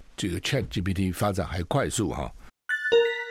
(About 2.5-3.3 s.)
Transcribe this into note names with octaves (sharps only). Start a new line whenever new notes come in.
F#6 A6
A#4
B6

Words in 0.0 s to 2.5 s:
这个 Chat GPT 发展还快速哈？